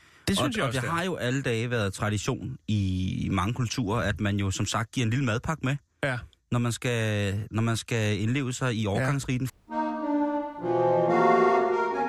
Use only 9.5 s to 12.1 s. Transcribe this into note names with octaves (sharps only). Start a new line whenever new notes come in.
A#3 D#4
D4
B2 E3 F3
C3 A3 A#3 F#4 F5
A#4
E2 C#4 G#5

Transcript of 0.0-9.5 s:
det synes og, jeg og også, det det er. har jo alle dage været tradition i mange kulturer, at man jo som sagt giver en lille madpakke med, Ja, når man skal, når man skal indleve sig i overgangsriten ja.